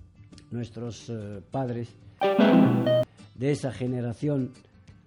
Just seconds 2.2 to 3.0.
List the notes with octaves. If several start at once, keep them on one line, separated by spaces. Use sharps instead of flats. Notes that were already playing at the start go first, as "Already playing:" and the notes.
G4 D5 G5
G#3 A#3 C4 G#4 B4 E5
F3 G#3 C4 E4
B2
D#5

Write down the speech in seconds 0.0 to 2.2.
nuestros eh, padres,